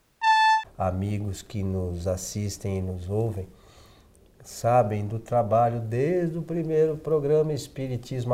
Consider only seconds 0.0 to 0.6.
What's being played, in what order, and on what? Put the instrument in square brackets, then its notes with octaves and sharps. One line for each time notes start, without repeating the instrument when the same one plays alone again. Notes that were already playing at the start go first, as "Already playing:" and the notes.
[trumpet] A5